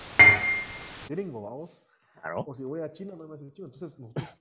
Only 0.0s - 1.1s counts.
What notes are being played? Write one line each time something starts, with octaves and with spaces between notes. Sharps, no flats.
C7